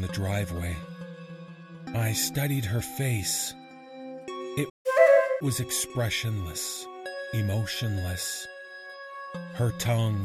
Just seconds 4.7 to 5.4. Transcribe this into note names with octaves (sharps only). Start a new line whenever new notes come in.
C5
E5
C#5
C5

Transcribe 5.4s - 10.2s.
was expressionless, emotionless. Her tongue